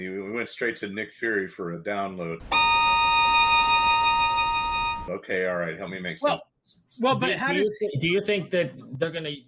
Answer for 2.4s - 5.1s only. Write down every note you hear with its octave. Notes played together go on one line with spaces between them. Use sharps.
A#5 D#6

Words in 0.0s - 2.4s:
We we went straight to Nick Fury for a download.